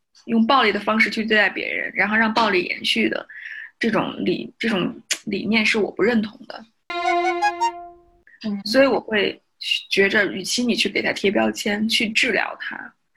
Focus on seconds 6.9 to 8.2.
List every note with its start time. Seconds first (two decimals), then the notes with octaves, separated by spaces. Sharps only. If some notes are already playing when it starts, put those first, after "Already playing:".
Already playing: F4
7.05 F#5
7.24 F#5
7.42 G#5
7.61 A#5